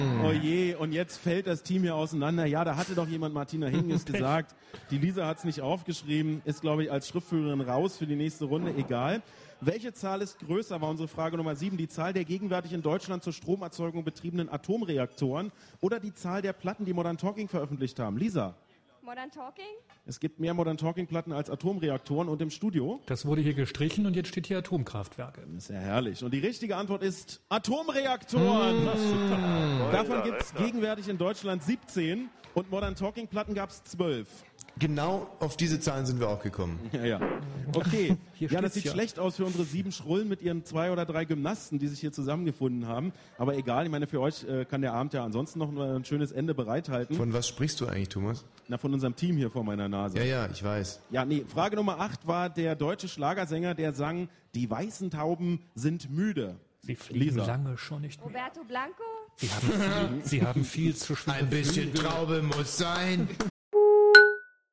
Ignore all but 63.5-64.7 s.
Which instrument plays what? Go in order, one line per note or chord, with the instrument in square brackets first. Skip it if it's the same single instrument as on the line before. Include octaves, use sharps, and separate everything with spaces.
[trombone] G#4
[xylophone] F#6